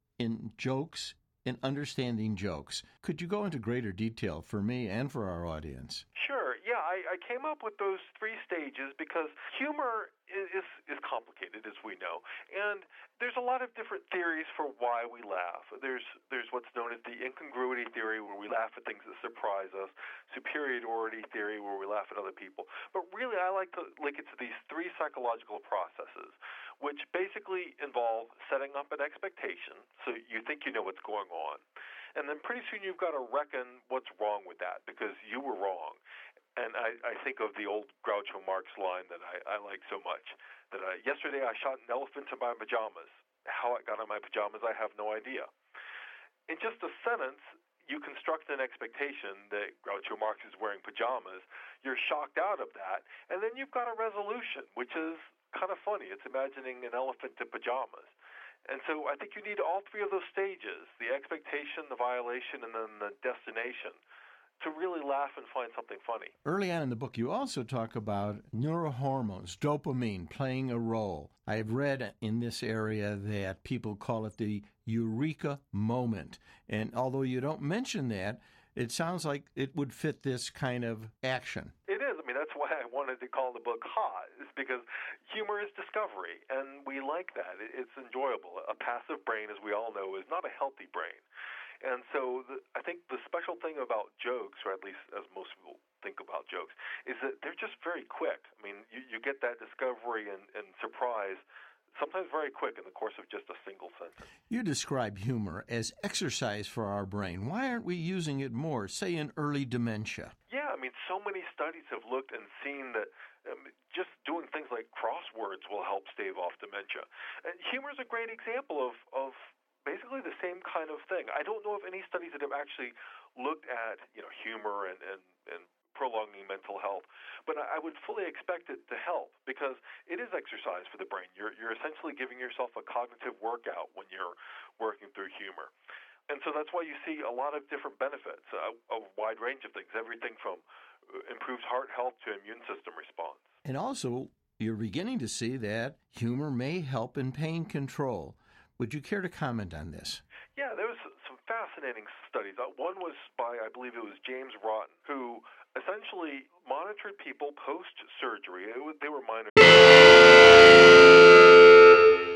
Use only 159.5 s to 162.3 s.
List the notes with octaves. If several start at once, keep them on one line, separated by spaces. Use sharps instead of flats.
A4 C5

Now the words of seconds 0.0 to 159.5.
in jokes and understanding jokes. Could you go into greater detail for me and for our audience? Sure. I, I came up with those three stages because humor is is complicated, as we know, and there's a lot of different theories for why we laugh. There's there's what's known as the incongruity theory, where we laugh at things that surprise us, superiority theory, where we laugh at other people. But really, I like to link it to these three psychological processes, which basically involve setting up an expectation, so you think you know what's going on, and then pretty soon you've got to reckon what's wrong with that because you were wrong, and I, I think of the old Groucho Marx line that I, I like so much that yesterday I shot an elephant in my pajamas. How it got in my pajamas, I have no idea. In just a sentence, you construct an expectation that Groucho Marx is wearing pajamas. You're shocked out of that, and then you've got a resolution, which is kind of funny. It's imagining an elephant in pajamas. And so I think you need all three of those stages the expectation, the violation, and then the destination to really laugh and find something funny. Early on in the book, you also talk about neurohormones, dopamine playing a role. I have read in this area that people call it the eureka moment. And although you don't mention that, it sounds like it would fit this kind of action. It is. I mean, that's why I wanted to call the book Ha, is because humor is discovery, and we like that. It's enjoyable. A passive brain, as we all know, is not a healthy brain. And so the, I think the special thing about jokes, or at least as most people think about jokes, is that they're just very quick. I mean, you, you get that discovery and, and surprise sometimes very quick in the course of just a single sentence. You describe humor as exercise for our brain. Why aren't we using it more, say in early dementia? Yeah, I mean, so many studies have looked and seen that um, just doing things like crosswords will help stave off dementia. And humor is a great example of, of basically the same kind of thing. I don't know of any studies that have actually looked at you know humor and and, and prolonging mental health, but I would fully expect it to help because it is exercise for the brain. You're you're essentially giving yourself a cognitive workout when you're working through humor. And so that's why you see a lot of different benefits, a, a wide range of things, everything from uh, improved heart health to immune system response. And also, you're beginning to see that humor may help in pain control. Would you care to comment on this? Yeah, there was some fascinating studies. Uh, one was by, I believe it was James Rotton, who essentially monitored people post surgery. They were minor